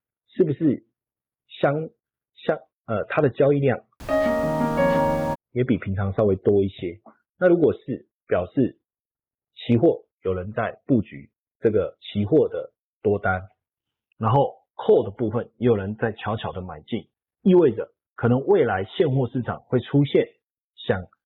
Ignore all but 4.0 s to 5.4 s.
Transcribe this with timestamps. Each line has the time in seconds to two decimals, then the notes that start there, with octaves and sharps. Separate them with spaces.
4.09 C#4 D#5
4.26 A#3
4.43 D#3
4.60 A#3
4.77 F2 C#5
4.94 D#3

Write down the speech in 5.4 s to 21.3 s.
也比平常稍微多一些。那如果是表示期货有人在布局这个期货的多单，然后。Call 的部分也有人在悄悄的买进，意味着可能未来现货市场会出现像